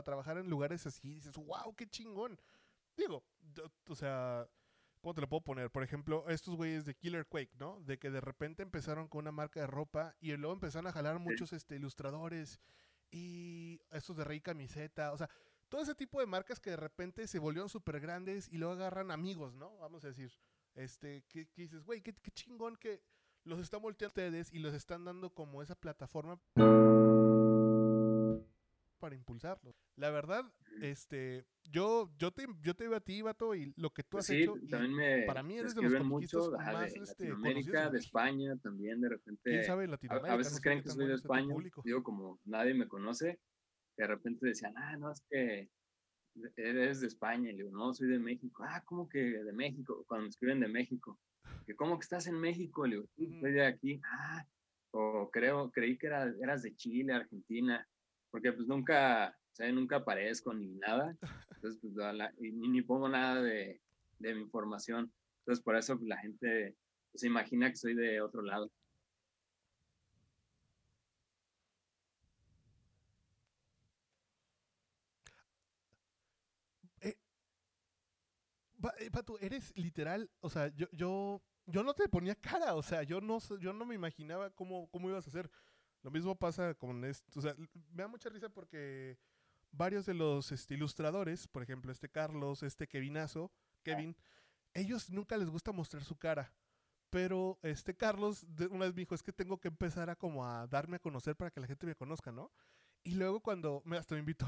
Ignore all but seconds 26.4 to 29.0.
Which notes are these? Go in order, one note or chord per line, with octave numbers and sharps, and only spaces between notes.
B2 A3 E4 A4 C#5 D#6